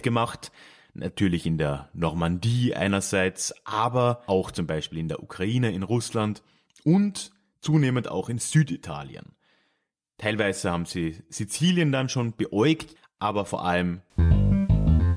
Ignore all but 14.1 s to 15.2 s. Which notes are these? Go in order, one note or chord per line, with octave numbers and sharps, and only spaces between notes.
E2
G1
G3
G#1
D#2
F2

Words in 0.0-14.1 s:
gemacht. Natürlich in der Normandie einerseits, aber auch zum Beispiel in der Ukraine, in Russland und zunehmend auch in Süditalien. Teilweise haben sie Sizilien dann schon beäugt, aber vor allem